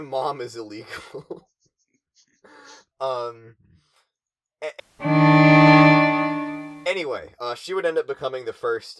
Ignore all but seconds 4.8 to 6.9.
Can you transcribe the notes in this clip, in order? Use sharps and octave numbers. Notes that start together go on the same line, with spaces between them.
D#3 D4